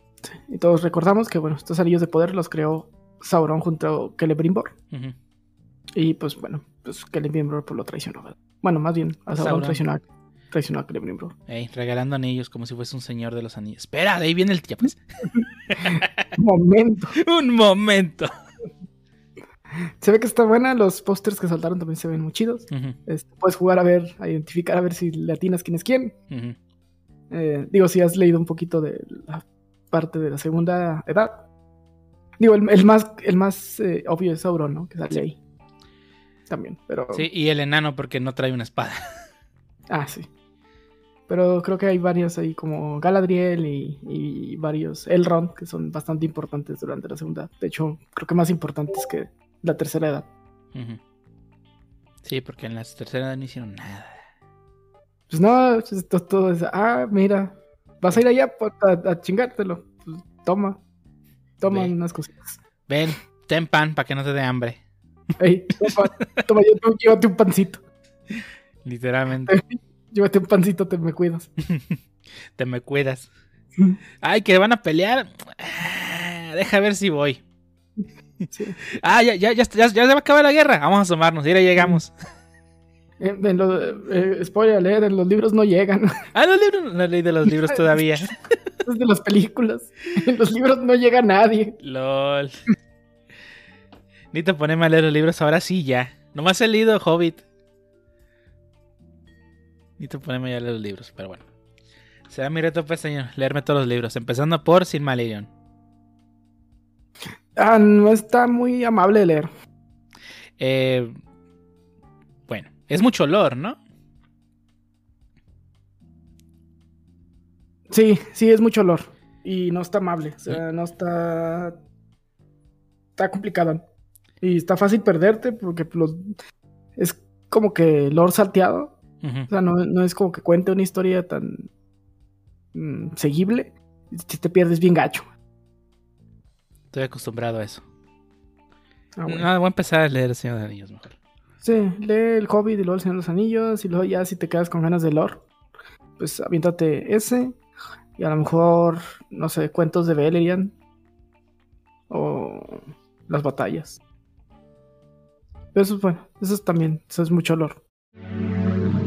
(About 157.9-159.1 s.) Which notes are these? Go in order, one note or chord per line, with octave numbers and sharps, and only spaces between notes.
G2 F#3 A3
G2 C3 D#3 A3 D#4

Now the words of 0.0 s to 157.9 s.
Y todos recordamos que, bueno, estos anillos de poder los creó Sauron junto a Celebrimbor. Y pues bueno, pues Celebrimbor pues, lo traicionó. Bueno, más bien, a Sauron, traicionó, a Celebrimbor. Ey, regalando anillos como si fuese un señor de los anillos. Espera, de ahí viene el tío, pues. un momento. un momento. Se ve que está buena, los pósters que saltaron también se ven muy chidos. Este, puedes jugar a ver, a identificar a ver si le atinas quién es quién. Eh, digo, si has leído un poquito de la parte de la segunda edad. Digo, el, más, el más eh, obvio es Sauron, ¿no? Que sale ahí. También, pero... Sí, y el enano porque no trae una espada. Ah, sí. Pero creo que hay varios ahí como Galadriel y, varios Elrond que son bastante importantes durante la segunda. De hecho, creo que más importantes que la tercera edad. Sí, porque en la tercera edad no hicieron nada. Pues no, esto todo es, ah, mira, vas a ir allá pues, a, a chingártelo. Pues, toma, toma unas cositas. Ven, ten pan para que no te dé hambre. Ey, toma, toma, llé- llévate un pancito. Literalmente. Llévate un pancito, te me cuidas. te me cuidas. Ay, que van a pelear. Ah, Deja ver si voy. Sí. Ah, ya, ya, ya, ya, ya se va a acabar la guerra. Vamos a asomarnos. Mira, llegamos. Eh, en eh, spoiler en los libros no llegan. Ah, los libros. No he leído los libros todavía. es de las películas. En los libros no llega nadie. LOL. Necesito ponerme a leer los libros ahora sí ya. Nomás he leído Hobbit. Necesito ponerme a leer los libros, pero bueno. Será mi reto pues, señor, leerme todos los libros, empezando por Sin Malerion. Ah, no está muy amable de leer. Eh, bueno, es mucho olor, ¿no? Sí, sí, es mucho olor. Y no está amable. O sea, no está. Está complicado. Y está fácil perderte porque los. Es como que lore salteado. O sea, no, no es como que cuente una historia tan. mm, seguible. Si te pierdes bien gacho. Estoy acostumbrado a eso. Ah, bueno. No, voy a empezar a leer El Señor de los Anillos mejor. Sí, lee el Hobbit y luego el Señor de los Anillos. Y luego ya si te quedas con ganas de lore, pues aviéntate ese. Y a lo mejor, no sé, cuentos de Beleriand. O las batallas. Pero eso es bueno, eso es también, eso es mucho olor.